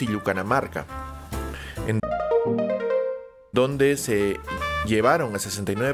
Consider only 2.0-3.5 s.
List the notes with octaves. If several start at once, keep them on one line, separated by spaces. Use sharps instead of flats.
A#1 D#5
F5
D#5
A#4
A#2 G3 A#3
D#5
C5
A#4
C5